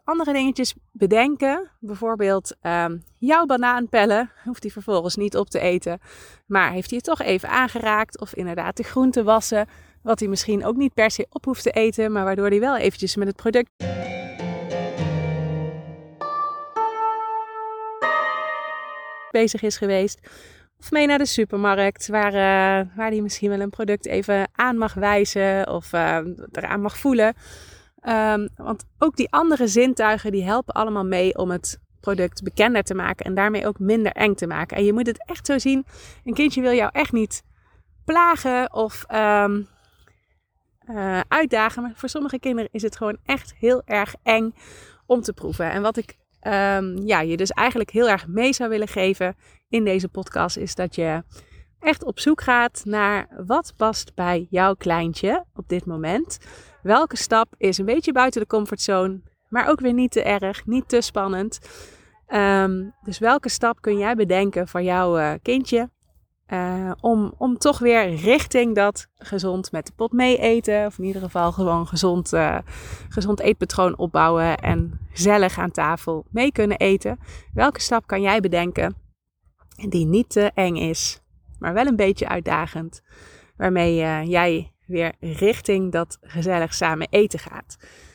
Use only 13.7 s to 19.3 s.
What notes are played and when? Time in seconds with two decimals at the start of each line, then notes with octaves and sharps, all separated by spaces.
13.80 A#2 F#3 C4 F4 F5
14.02 F#5 G5
14.39 A#2 E3 F3 A4
14.70 F3 C4 G#4 D5
14.97 F2 D#3 E3 A#4 D5 A#5
16.21 D5
16.76 A4
18.02 D5 D#5 A#5 C6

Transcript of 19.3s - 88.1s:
bezig is geweest. Mee naar de supermarkt, waar, uh, waar die misschien wel een product even aan mag wijzen of uh, eraan mag voelen. Um, want ook die andere zintuigen die helpen allemaal mee om het product bekender te maken en daarmee ook minder eng te maken. En je moet het echt zo zien, een kindje wil jou echt niet plagen of um, uh, uitdagen. Maar voor sommige kinderen is het gewoon echt heel erg eng om te proeven. En wat ik um, ja, je dus eigenlijk heel erg mee zou willen geven in deze podcast, is dat je echt op zoek gaat naar wat past bij jouw kleintje op dit moment. Welke stap is een beetje buiten de comfortzone, maar ook weer niet te erg, niet te spannend. Um, dus welke stap kun jij bedenken voor jouw uh, kindje? Uh, om, om toch weer richting dat gezond met de pot mee eten. Of in ieder geval gewoon gezond, uh, gezond eetpatroon opbouwen. En gezellig aan tafel mee kunnen eten. Welke stap kan jij bedenken die niet te eng is, maar wel een beetje uitdagend. Waarmee uh, jij weer richting dat gezellig samen eten gaat.